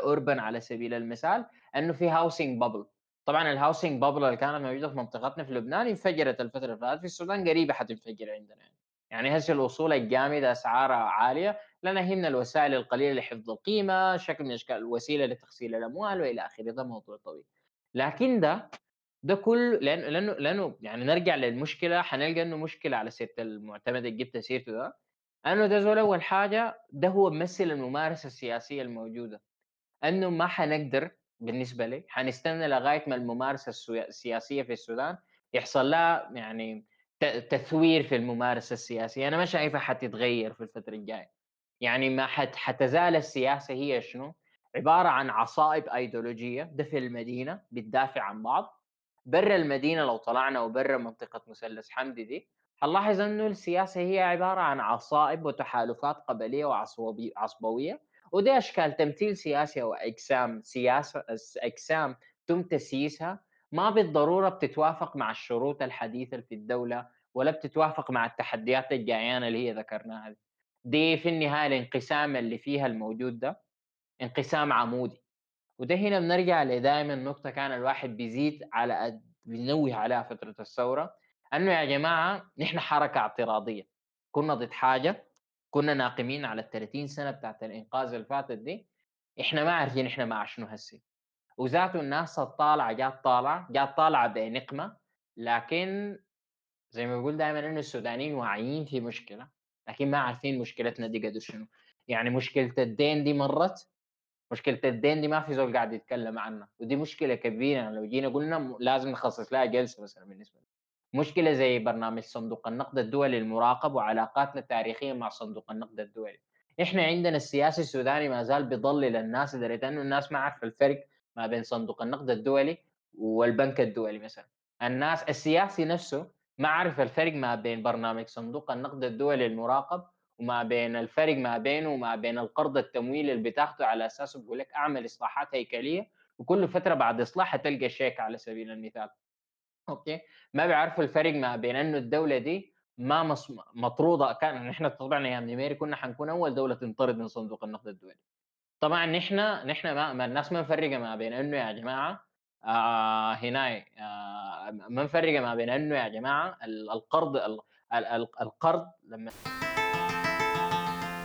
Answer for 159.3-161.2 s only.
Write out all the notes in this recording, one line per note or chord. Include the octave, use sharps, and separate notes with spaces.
C4
E4
A4
F3
C4
E4
A4
F3
F3
C4
F4